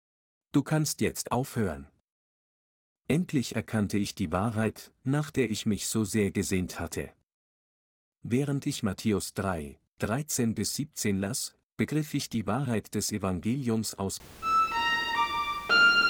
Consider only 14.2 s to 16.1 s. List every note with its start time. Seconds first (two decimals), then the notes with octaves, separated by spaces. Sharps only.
14.43 E6
14.74 A#5
15.17 D6
15.70 F6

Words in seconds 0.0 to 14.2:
Du kannst jetzt aufhören. Endlich erkannte ich die Wahrheit, nach der ich mich so sehr gesehnt hatte. Während ich Matthäus 3, 13 bis 17 las, begriff ich die Wahrheit des Evangeliums aus